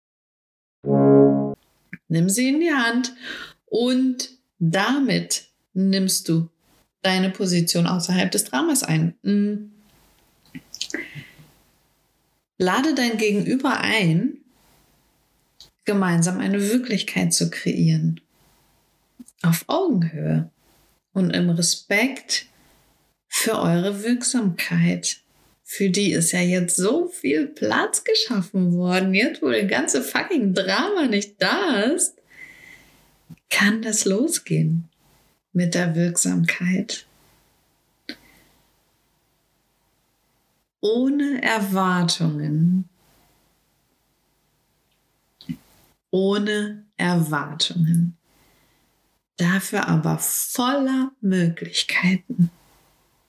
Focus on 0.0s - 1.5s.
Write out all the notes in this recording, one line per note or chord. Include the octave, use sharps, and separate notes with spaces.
C#2 C#3 G#3